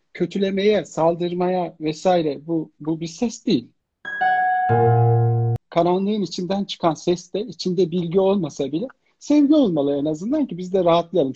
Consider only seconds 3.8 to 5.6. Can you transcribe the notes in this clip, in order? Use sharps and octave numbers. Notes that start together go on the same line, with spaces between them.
G#6
F#5
A#2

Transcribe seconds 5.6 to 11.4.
Karanlığın içinden çıkan ses de içinde bilgi olmasa bile sevgi olmalı en azından ki biz de rahatlayalım.